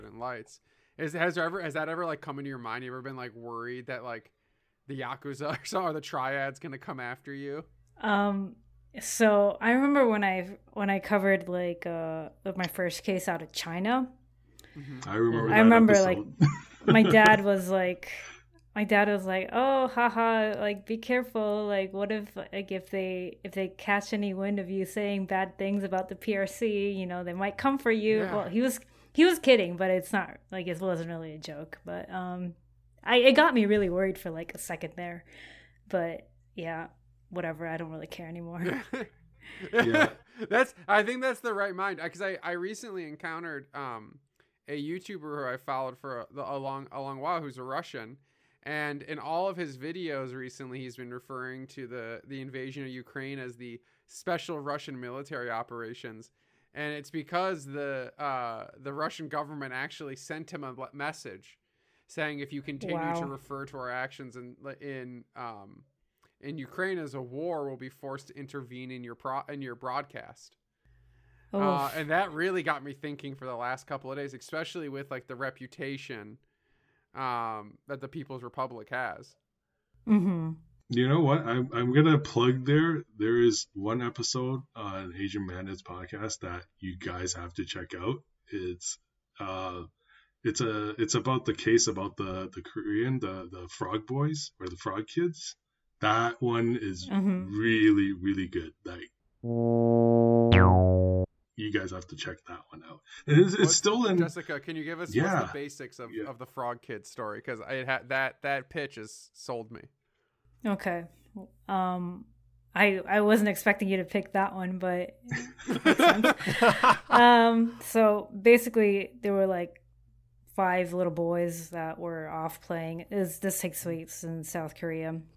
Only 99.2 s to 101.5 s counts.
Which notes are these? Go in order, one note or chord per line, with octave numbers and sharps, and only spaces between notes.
A#2
F#2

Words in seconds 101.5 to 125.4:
you guys have to check that one out. And it's, it's still in. Jessica, can you give us Yeah. the basics of, Yeah. of the Frog Kids story? Because I had that that pitch has sold me. Okay. Um I I wasn't expecting you to pick that one, but um so basically there were like five little boys that were off playing. It was, this takes place in South Korea.